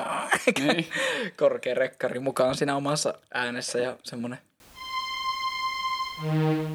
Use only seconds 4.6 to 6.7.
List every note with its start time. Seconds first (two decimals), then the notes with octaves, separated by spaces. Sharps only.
4.73 C6
6.16 D#3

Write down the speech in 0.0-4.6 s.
niin. korkea rekkari mukaan siinä omassa äänessä ja semmoinen.